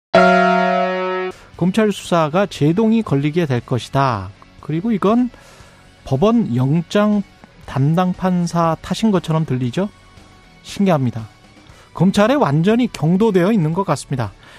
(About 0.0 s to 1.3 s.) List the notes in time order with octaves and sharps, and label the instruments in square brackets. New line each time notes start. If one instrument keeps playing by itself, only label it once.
[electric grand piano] F#3 [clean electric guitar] E5 F5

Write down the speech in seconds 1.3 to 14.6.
검찰 수사가 제동이 걸리게 될 것이다. 그리고 이건 법원 영장 담당 판사 탓인 것처럼 들리죠? 신기합니다. 검찰에 완전히 경도되어 있는 것 같습니다.